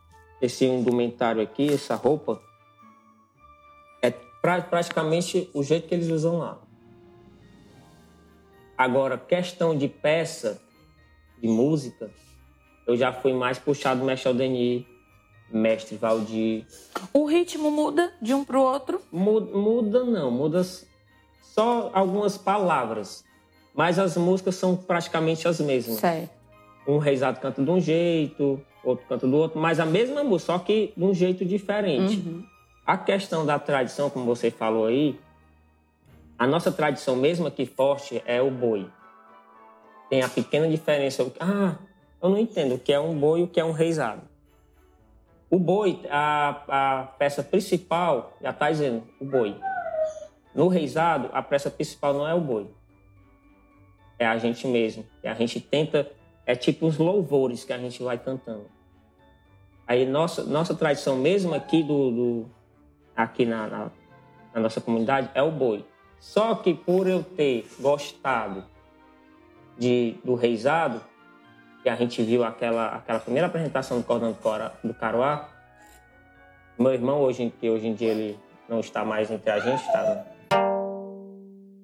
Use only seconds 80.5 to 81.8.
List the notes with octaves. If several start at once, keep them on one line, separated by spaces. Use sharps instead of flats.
G3 A#3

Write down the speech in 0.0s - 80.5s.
esse indumentário aqui, essa roupa, é pra, praticamente o jeito que eles usam lá. Agora, questão de peça, de música, eu já fui mais puxado do Mestre Aldenir, mestre Valdir. O ritmo muda de um para o outro? Muda, muda não, muda só algumas palavras, mas as músicas são praticamente as mesmas. Certo. Um reizado canta de um jeito, outro canta do outro, mas a mesma música, só que de um jeito diferente. Uhum. A questão da tradição, como você falou aí, a nossa tradição mesmo aqui forte é o boi. Tem a pequena diferença. Ah, eu não entendo o que é um boi e o que é um reizado. O boi, a, a peça principal, já está dizendo, o boi. No reizado, a peça principal não é o boi. É a gente mesmo. E a gente tenta, é tipo os louvores que a gente vai cantando. Aí nossa, nossa tradição mesmo aqui do, do aqui na, na, na nossa comunidade é o boi. Só que por eu ter gostado de, do reizado, que a gente viu aquela, aquela primeira apresentação do Cordão do Caruá, meu irmão, hoje, que hoje em dia ele não está mais entre a gente, está